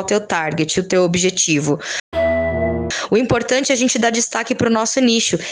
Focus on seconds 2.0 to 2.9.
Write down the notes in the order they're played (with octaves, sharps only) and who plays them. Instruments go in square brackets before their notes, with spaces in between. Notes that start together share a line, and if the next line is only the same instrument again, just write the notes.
[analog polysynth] E2 [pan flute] E5
[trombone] A#2